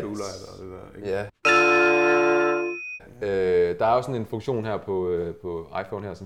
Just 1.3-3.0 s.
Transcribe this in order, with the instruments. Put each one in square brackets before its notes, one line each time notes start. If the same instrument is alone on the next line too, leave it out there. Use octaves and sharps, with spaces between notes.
[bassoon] D3 [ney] F4 [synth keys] E6 F6 A6 [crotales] D#7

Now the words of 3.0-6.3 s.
Ja, øh, der er jo sådan en funktion her på, øh, på iPhone her, som